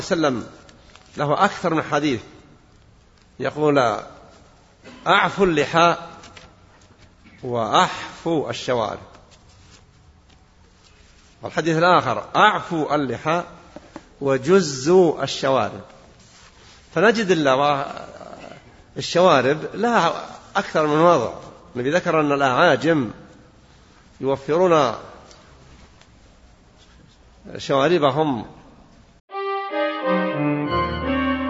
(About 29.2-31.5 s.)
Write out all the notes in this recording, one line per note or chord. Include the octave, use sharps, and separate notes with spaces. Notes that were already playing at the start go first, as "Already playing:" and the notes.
G4
D#4 G#4 D5
F#3 G3 D#4 C5
D3
D#2 A#2 F3 C6 F#6
C4 D4 C#5